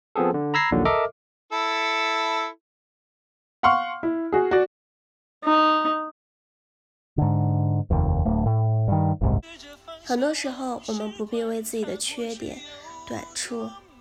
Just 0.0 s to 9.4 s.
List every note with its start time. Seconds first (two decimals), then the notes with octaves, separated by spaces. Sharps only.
0.16 F3 B3 C4 G#4 A4
0.34 D3
0.54 A#5 B5 E6 G#6 A#6 C7
0.71 A#1 D#2 A#2 D3 D#3 F#3
0.85 A4 A#4 D#5 E5 D6 F6
1.52 E4 A4
3.63 F5 F#5 C6 C#6 F6
4.03 E4
4.32 F#4 G#4
4.51 F#4 D5
5.44 D#4
7.18 G#2 D3
7.90 F1 D#2
8.25 D1 A3
8.46 A2
8.88 G2 D#3
9.21 F#1 C2 G#2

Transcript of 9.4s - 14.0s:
很多时候，我们不必为自己的缺点、短处